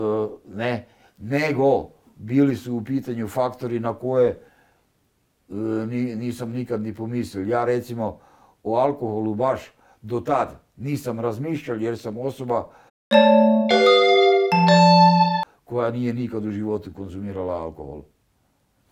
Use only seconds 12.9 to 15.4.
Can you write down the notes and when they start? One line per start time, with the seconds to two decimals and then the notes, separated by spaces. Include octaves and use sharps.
13.11 A3 C#5 D5 A5
13.71 G4 B4 F5
13.86 D#6
14.52 F3 A5
14.68 D5 A5